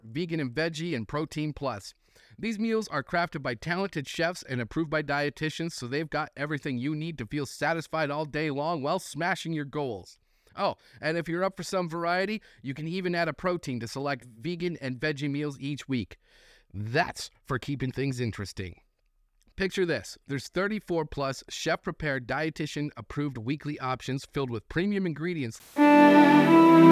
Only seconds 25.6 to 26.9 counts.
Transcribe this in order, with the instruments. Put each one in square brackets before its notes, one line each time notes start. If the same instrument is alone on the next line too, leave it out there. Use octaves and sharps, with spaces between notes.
[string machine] D#3 G3 B3 E4 G4 [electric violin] D4
[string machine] E3 G3 C4 D#4 [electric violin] E4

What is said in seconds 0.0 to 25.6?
vegan and veggie, and protein plus. These meals are crafted by talented chefs and approved by dietitians, so they've got everything you need to feel satisfied all day long while smashing your goals. Oh, and if you're up for some variety, you can even add a protein to select vegan and veggie meals each week. That's for keeping things interesting. Picture this there's 34 plus chef prepared, dietitian approved weekly options filled with premium ingredients